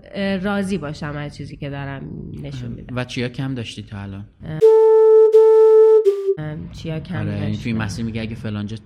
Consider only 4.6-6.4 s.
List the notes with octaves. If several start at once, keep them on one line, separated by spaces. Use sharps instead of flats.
A4
A4
G4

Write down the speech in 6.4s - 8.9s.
چیا کم آره یعنی توی مسیر میگه اگه فلان,